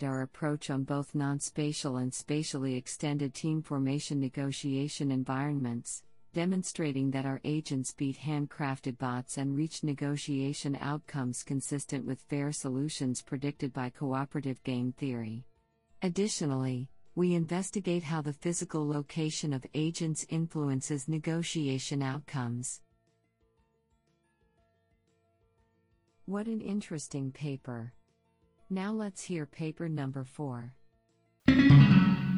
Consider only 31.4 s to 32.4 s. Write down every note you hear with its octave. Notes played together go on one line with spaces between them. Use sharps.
C4
C#4
C#3
G#3
F#3